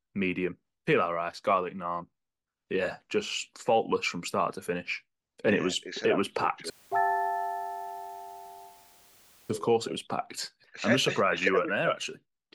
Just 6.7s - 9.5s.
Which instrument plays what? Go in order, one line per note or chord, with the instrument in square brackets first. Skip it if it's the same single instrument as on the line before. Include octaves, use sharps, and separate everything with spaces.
[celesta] G4 F5 G5 A5 E6 A6